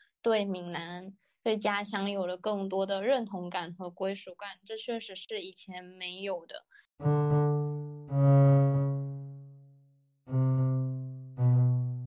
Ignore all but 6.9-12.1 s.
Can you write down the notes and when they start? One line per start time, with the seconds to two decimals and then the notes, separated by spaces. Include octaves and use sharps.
7.02 D3
8.12 C#3
10.29 C3
11.38 B2